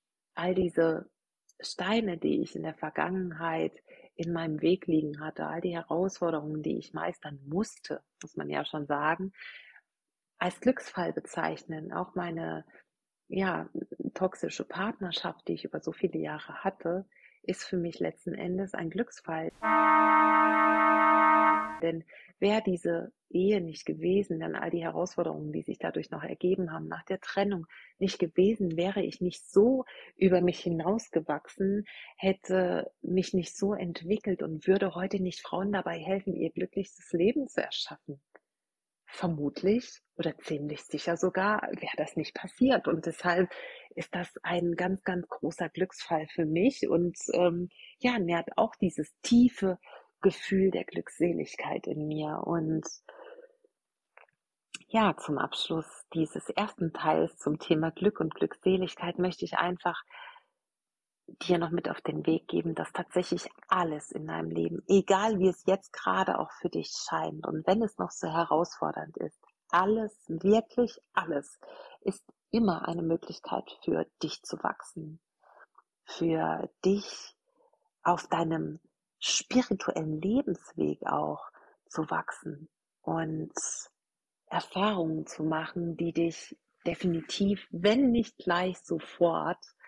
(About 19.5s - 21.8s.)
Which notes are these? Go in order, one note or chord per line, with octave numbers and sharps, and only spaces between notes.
A3 D#4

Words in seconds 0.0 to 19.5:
all diese Steine, die ich in der Vergangenheit in meinem Weg liegen hatte, all die Herausforderungen, die ich meistern musste, muss man ja schon sagen, als Glücksfall bezeichnen. Auch meine ja, toxische Partnerschaft, die ich über so viele Jahre hatte, ist für mich letzten Endes ein Glücksfall.